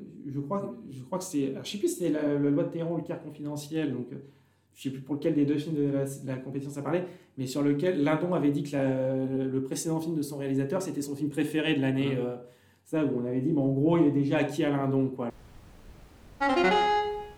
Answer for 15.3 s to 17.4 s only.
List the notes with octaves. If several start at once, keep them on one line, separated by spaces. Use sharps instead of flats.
C#4
C4
F4
F#3
G#4